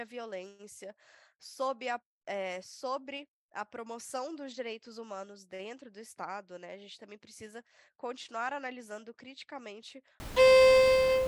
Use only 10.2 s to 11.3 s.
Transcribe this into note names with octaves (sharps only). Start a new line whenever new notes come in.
C5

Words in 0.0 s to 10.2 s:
violência, sobre a, é, sobre a promoção dos direitos humanos dentro do Estado, né? A gente também precisa continuar analisando criticamente